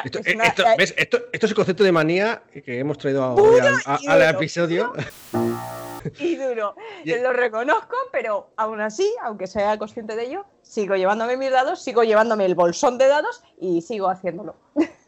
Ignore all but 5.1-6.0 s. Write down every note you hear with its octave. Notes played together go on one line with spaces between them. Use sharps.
A#1 A#2